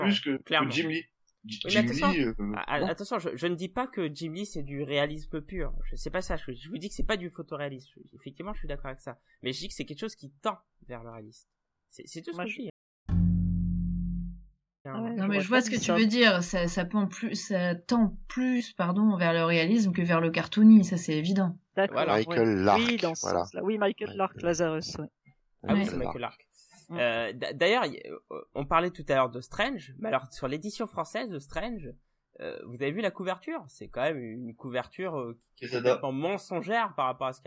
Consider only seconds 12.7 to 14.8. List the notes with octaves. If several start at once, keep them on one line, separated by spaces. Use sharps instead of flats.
F#1 F3